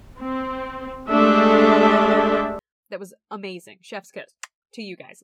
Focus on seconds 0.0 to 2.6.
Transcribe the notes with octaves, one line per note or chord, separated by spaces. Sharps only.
C4
G#3 A3 D4 G4 A4 E5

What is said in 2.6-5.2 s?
that was amazing. Chef's kiss to you guys.